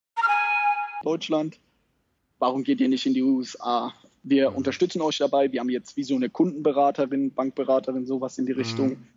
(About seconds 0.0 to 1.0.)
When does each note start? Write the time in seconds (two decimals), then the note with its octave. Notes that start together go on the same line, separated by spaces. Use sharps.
0.17 A#5
0.23 F6
0.28 G#5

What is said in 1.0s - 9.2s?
Deutschland, warum geht ihr nicht in die USA? Wir mhm. unterstützen euch dabei, wir haben jetzt wie so eine Kundenberaterin, Bankberaterin, sowas in die mhm. Richtung,